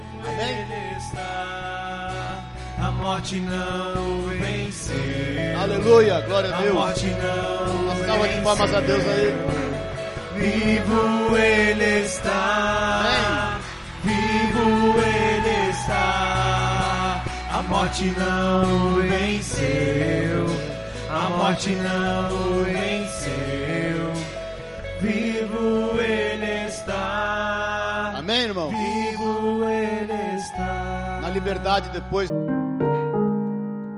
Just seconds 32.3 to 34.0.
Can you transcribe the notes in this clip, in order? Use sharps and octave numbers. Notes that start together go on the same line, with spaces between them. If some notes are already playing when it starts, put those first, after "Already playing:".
Already playing: D#3 G3 D5
C4
D3 A#4
G#3 G#4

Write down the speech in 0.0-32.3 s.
Amém? A morte não venceu. Aleluia, glória a A Deus. morte não Uma salva de palmas a Deus aí. Vivo ele está. Vivo ele está. A morte não venceu. A morte não venceu. Vivo ele está. Amém, irmão? Vivo liberdade, depois